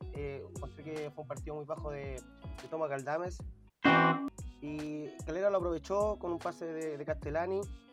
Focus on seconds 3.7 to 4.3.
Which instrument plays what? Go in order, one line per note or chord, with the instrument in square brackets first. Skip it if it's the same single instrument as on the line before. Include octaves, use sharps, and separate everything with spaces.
[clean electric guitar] E3 C4 F#4 C5 [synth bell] C#4